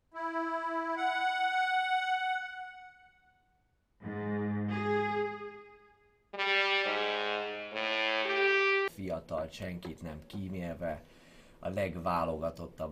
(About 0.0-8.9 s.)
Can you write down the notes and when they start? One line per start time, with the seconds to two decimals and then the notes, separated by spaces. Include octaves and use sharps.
0.14 E4
0.97 F#5
4.02 G#2
4.70 G#4
6.34 G3
6.85 G#2
7.72 A2
8.25 G4